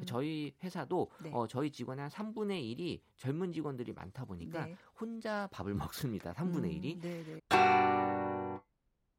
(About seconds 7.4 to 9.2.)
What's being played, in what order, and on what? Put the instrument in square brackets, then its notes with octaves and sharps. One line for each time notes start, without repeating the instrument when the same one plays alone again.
[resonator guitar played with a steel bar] G2 B2 G3 A#3 D4 F#4